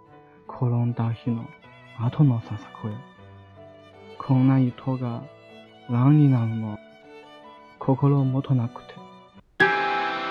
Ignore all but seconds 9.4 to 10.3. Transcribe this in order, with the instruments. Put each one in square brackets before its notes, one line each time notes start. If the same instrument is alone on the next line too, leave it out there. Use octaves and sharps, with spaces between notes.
[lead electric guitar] E3 C4 [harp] G4 [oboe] G#5 [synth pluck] G#6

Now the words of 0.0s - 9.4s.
転んだ日の後のささくれ。こんな糸が乱になるの、心もとなくて、